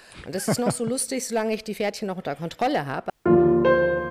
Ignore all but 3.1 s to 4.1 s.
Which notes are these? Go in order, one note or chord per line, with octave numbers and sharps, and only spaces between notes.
D#2 D3 F3 F4
C5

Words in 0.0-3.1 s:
Und das ist noch so lustig, solange ich die Pferdchen noch unter Kontrolle habe.